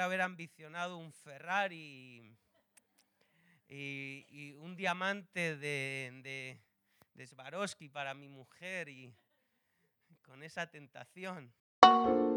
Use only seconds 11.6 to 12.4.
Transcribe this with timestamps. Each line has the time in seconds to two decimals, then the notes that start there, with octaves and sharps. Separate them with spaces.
11.83 A#3 F#4
12.04 D4 F4 A4 C5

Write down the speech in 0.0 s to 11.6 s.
haber ambicionado un Ferrari y, un diamante de, de, Swarovski para mi mujer y con esa tentación.